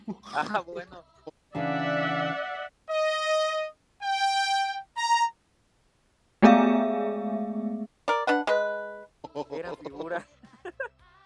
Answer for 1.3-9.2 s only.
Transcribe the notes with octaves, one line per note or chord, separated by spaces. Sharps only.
C#3 E3 D4 D5 E5 F#5
D#5
G5
A#5
G#3 A3 B3 G#4 E5 F5
A#4 D5
D4 B4 F#5
G#3 B4